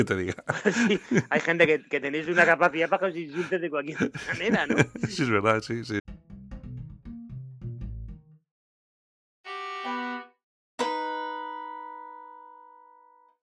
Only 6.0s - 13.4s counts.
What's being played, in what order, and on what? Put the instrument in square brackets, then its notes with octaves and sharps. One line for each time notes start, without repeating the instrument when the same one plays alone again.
[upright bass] E3
C2
C4
B1
D#3
C#3
A#3
C3
A#2
A1
D#3
[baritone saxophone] F#4 [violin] G4
[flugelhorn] B3 [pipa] G5 B5
[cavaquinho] D#4 B4